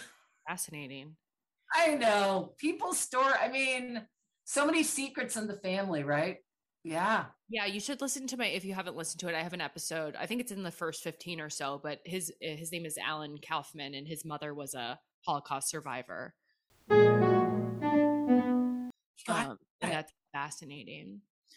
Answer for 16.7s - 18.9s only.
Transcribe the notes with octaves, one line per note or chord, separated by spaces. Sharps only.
A#2 F3 G#3 G#4
F#4
D4
B3